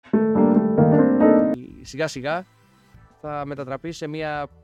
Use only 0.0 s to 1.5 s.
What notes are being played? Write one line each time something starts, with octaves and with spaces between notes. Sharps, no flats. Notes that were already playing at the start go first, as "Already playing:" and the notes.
A3
G3 A#3 D4 A4
A3
D#3 A#3
D4
C4
A#3 D4 D#4 A4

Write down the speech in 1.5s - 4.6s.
σιγά σιγά θα μετατραπεί σε μια